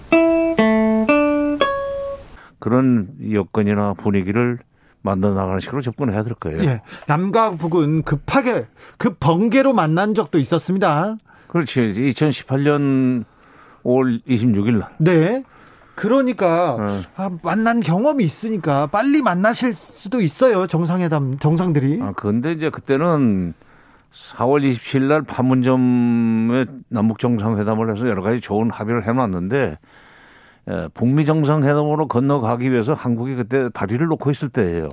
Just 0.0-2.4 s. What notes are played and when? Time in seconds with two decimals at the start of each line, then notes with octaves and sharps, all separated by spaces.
0.12 E4
0.59 A3
1.09 D4
1.61 C#5